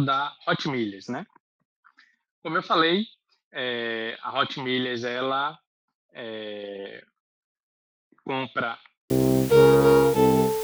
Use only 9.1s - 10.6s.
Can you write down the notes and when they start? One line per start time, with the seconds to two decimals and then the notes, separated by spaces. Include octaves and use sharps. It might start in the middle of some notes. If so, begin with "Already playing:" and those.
Already playing: C2 C3
9.50 C#2 C#3 A#4
9.82 A#4
10.15 C2 C3 A4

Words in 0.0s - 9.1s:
da Hot Milhas, né? Como eu falei, é, a Hot Milhas ela é, compra